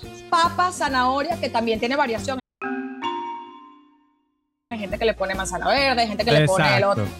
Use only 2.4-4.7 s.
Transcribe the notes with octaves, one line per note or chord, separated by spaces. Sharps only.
B3 C4 G4
D4 F4 A#5 C6